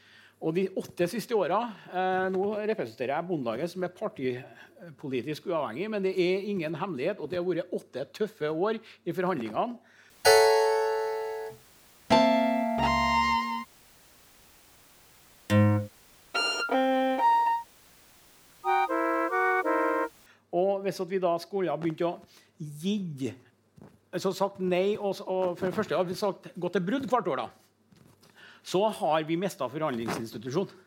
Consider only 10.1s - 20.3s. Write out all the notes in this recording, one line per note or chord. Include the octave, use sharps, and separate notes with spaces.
A4 C#5 E5 F#5 G#5 A#5
A#3 C4 E5 F5 A5
C#2 A#5 C6
G#2
F6
C4
A#5
F#4 G5 A#5 D#6
E4 A#4 C5
F#4 A#4 D6
D#4 E4 A#4 C5